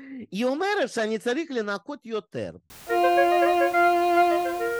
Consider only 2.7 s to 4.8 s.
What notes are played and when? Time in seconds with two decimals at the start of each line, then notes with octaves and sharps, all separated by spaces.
2.89 F4 A#4
3.03 C5
3.17 C#5
3.32 D#5
3.42 C#5
3.46 D#5
3.61 C#5
3.74 F4 F5
4.17 F5
4.31 D#5
4.45 C5
4.60 A#4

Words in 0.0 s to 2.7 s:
היא אומרת שאני צריך לנקות יותר,